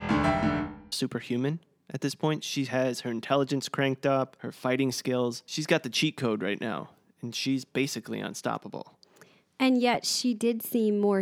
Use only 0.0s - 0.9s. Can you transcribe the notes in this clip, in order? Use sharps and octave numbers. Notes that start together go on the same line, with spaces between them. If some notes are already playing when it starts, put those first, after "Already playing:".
Already playing: E1
D2 D3
F1 E5 G5
D3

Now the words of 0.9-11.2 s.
superhuman at this point. She has her intelligence cranked up, her fighting skills. She's got the cheat code right now, and she's basically unstoppable. And yet she did seem more